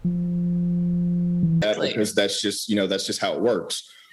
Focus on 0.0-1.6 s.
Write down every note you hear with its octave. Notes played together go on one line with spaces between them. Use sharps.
F3
E3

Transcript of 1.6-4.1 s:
about that because that's just, you know, that's just how it works.